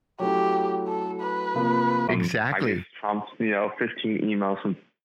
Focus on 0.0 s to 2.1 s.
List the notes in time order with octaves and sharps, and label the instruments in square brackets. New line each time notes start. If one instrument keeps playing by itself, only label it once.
[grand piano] F#3 A3 C#4 E4 [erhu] G4
[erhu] A4
B4
[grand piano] C3 F3 A#3